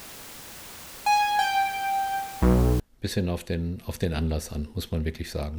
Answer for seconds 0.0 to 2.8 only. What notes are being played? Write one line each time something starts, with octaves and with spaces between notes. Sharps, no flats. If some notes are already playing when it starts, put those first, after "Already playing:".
G#5
G5
B1